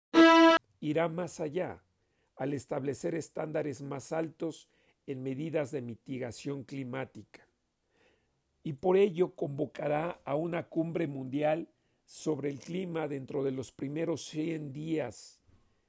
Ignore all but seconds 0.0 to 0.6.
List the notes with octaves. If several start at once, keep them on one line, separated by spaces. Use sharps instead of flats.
E4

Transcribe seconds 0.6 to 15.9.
irá más allá al establecer estándares más altos en medidas de mitigación climática. Y por ello convocará a una cumbre mundial sobre el clima dentro de los primeros 100 días